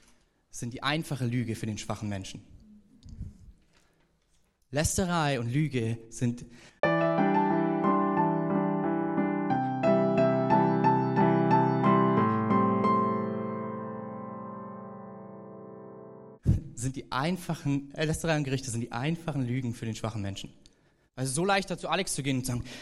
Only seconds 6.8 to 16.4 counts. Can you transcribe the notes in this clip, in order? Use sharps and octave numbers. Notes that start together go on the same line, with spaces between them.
E3 D5
E5
G3 D4 G5
A5
E3
G3 D4 C6
E3 A5
G3
D4
E3
G3 D4
C3 G5
E3 G3 E5
C3 E5
E3 G3 A5
C3 A5
E3 G3 A5
C3 A5
E3 G3 C6
A2 C6
G3 C4 C6
A2 C6